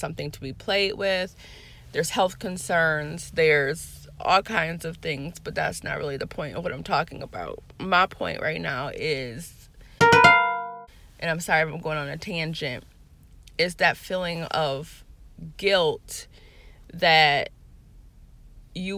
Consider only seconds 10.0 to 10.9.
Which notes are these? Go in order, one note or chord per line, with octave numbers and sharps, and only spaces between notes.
A#4
B4
F5